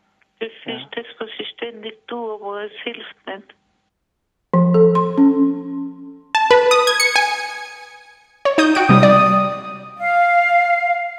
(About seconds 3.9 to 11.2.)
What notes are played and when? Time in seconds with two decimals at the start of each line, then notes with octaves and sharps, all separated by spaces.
4.54 F3
4.74 A4
4.95 C6
5.18 C#4
6.35 A5
6.51 B4
6.71 D#6
6.87 G#6
7.00 C#7
7.16 G#5
8.45 C#5
8.58 D#4 D#6 G6
8.75 F#4 G5 D7
8.89 C3 G3 D#6
9.03 D5
9.97 F5